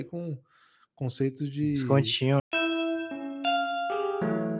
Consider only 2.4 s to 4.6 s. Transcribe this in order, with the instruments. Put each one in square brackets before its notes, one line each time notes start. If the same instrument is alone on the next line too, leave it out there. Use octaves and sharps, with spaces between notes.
[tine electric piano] E4 G6 [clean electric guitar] E5
[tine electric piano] C#4
[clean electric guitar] F5
[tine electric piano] G4 G#4
E3 F#3 A3